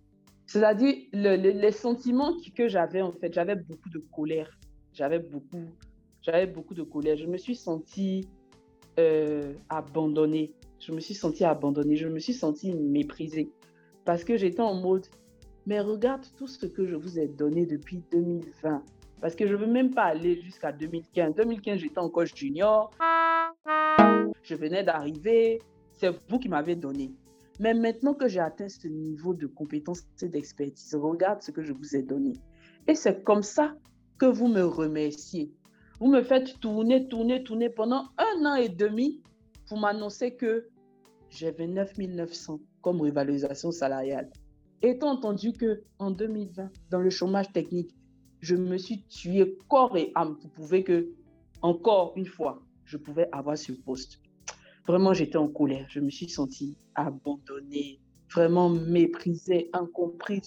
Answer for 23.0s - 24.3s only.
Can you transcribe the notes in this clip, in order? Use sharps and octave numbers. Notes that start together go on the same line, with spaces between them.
E4
D#4
G#3 A#3 E4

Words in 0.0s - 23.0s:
C'est-à-dire, les sentiments que j'avais, en fait, j'avais beaucoup de colère. J'avais beaucoup, j'avais beaucoup de colère. Je me suis sentie euh, abandonnée. Je me suis sentie abandonnée. Je me suis sentie méprisée. Parce que j'étais en mode, mais regarde tout ce que je vous ai donné depuis 2020. Parce que je ne veux même pas aller jusqu'à 2015. 2015, j'étais encore junior.